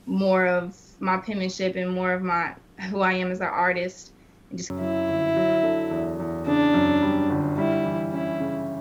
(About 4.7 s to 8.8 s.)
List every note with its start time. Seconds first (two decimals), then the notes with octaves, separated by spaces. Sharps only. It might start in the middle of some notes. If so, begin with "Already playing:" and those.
Already playing: F#2 C#3
4.80 F#3 E4
5.08 G1
5.36 F#3
5.63 D3
5.91 E2
6.20 E2
6.47 C#3 D4
6.74 F#2
7.02 G3
7.30 G1
7.58 G3 E4
7.85 E3
8.13 C#4 E4
8.40 C#3